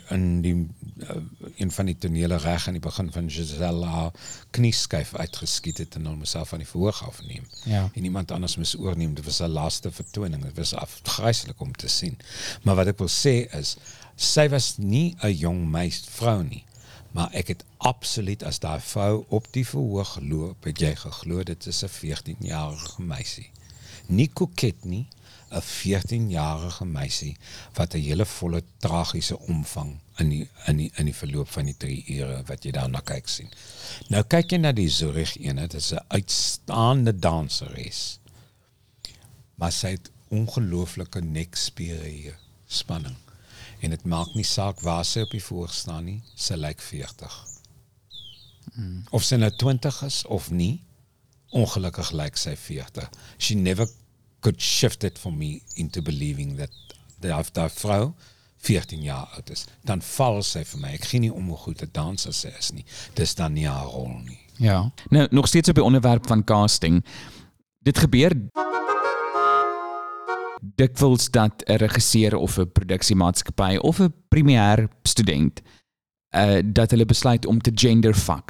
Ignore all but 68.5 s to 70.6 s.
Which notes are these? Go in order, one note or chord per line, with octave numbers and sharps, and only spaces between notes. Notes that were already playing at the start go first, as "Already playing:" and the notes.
D#4 F#4
F#4 A#4
G#4 C5
A#4 C#5
F4 G#4
F#4 A#4